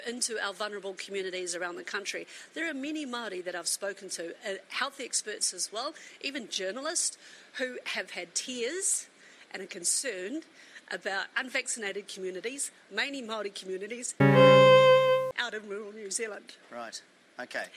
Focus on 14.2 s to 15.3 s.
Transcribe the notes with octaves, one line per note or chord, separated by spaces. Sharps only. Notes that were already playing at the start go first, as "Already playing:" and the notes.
Already playing: C#3 G3 C#4
C5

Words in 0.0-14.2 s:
into our vulnerable communities around the country. There are many Māori that I've spoken to, uh, health experts as well, even journalists, who have had tears and are concerned about unvaccinated communities, mainly Māori communities,